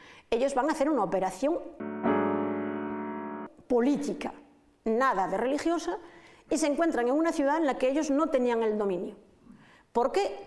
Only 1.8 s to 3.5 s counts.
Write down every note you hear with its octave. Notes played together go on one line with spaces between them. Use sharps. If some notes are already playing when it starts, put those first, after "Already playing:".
Already playing: G#2 F#3 A3 D4
G#2 F#3 A3 D4 G#4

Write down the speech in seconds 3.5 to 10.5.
política, nada de religiosa, y se encuentran en una ciudad en la que ellos no tenían el dominio. ¿Por qué?